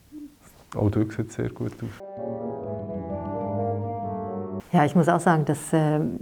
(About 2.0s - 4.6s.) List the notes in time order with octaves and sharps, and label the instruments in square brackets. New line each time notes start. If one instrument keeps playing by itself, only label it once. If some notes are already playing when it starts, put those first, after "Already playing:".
Already playing: [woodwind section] G3
[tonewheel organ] A#2 [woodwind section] C#3
[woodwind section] E2
[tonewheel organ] G#2 [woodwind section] E3
[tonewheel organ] G2
[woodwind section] E3
[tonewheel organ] F#2
[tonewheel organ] G2 [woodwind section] D4
[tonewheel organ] G2
[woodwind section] A#3
[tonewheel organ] G#2
[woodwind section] A#3
A#3
[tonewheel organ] G2 [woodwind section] A3
[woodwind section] F#3